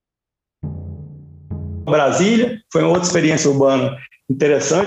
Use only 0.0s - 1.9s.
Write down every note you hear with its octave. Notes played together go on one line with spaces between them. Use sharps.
F2 D3 G#3
F2 D3 G#3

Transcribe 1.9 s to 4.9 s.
Brasília, foi uma outra experiência urbana interessante,